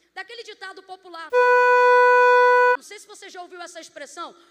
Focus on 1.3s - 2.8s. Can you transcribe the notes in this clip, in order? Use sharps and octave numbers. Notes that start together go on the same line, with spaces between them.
B4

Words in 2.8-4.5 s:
Não sei se você já ouviu essa expressão.